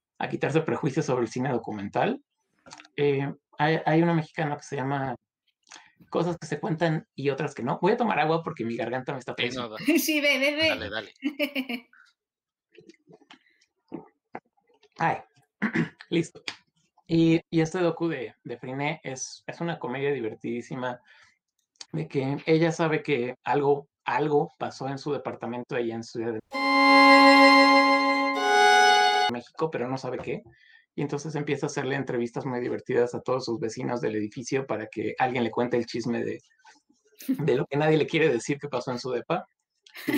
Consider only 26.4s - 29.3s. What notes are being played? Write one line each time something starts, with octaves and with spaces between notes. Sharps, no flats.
C#4 C6
G#4 F#5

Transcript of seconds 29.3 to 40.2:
México, pero no sabe qué y entonces empieza a hacerle entrevistas muy divertidas a todos sus vecinos del edificio para que alguien le cuente el chisme de, de lo que nadie le quiere decir que pasó en su depa.